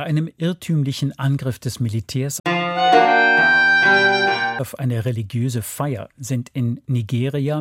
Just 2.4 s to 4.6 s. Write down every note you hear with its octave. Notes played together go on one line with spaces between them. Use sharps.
F3
F#5
A#3 D4 F#4
G5
E2
B2 G3
A#2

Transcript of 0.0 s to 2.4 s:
einem irrtümlichen Angriff des Militärs